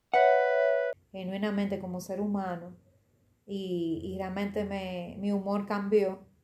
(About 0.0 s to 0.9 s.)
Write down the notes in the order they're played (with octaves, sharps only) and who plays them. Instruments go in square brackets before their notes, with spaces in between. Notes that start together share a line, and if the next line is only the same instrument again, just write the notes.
[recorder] B4 [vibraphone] C#5 E5 [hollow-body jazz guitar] F#5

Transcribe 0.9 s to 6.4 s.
genuinamente como ser humano y, y realmente me, mi humor cambió,